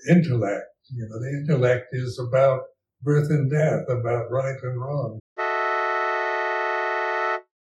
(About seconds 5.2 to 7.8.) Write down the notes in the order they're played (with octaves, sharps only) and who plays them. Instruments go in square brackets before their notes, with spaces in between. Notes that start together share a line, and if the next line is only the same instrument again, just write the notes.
[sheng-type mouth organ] F#4 A4 D#5 E5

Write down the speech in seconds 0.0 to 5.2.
intellect. You know, the intellect is about birth and death, about right and wrong,